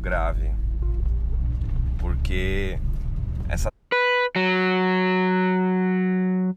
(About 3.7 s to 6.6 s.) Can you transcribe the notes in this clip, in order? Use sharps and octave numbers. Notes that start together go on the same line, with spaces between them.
B4
F#3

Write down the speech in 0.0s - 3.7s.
grave. Porque essa